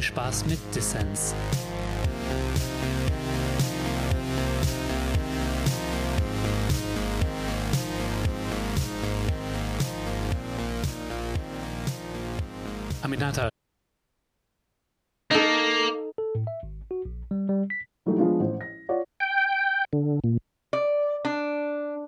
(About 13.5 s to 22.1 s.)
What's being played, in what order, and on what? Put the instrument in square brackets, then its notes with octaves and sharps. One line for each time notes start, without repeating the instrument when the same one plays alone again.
[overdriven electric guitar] A#3 [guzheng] D#4 A4
[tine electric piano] A4
A2
E5
G#1
F#4
A#1
G3
G3
B6
[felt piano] E3 F#3 G3 A3 D#4
F3 G#3 B3 D4 F4
A1 C5
A#6
F4 C#5 D5 F#5
[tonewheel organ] G5
D3
A#2
[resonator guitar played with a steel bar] D5
D4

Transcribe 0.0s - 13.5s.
Spaß mit Dissens. Aminata,